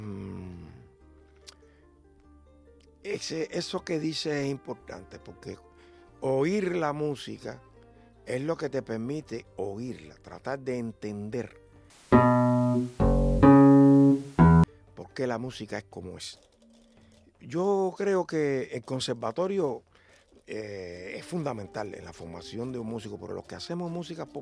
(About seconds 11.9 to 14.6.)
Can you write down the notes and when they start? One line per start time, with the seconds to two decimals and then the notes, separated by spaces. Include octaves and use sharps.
12.12 B2
13.00 F#1
13.43 C#3
14.39 E2